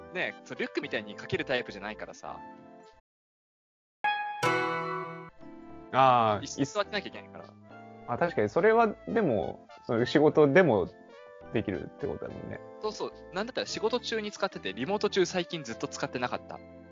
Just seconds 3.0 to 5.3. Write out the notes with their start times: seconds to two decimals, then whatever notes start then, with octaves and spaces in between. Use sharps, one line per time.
4.04 G#5
4.43 E3 F#4 B4